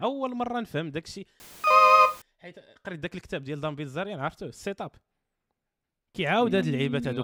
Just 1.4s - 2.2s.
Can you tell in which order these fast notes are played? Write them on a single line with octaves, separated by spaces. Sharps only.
D#6 D#5 C5